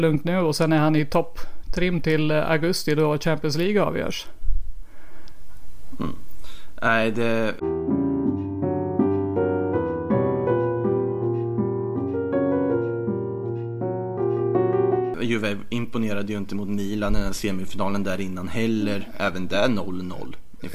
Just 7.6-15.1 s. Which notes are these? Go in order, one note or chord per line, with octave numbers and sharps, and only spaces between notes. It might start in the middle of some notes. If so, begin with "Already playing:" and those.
Already playing: E2 G4
C#3 G3
G2
D3 F#3
G2 G4
F#3 A#4
E2 B4
B2 G3 C#5
A#2 B4
G3 G4
A#2
G3
F#2 G4
A#4
C#3 F#3 C#5
B4
A#2 A#4
G3
A#2
F#3
A#2 G4
G4
F#3 F#4
G4
F#4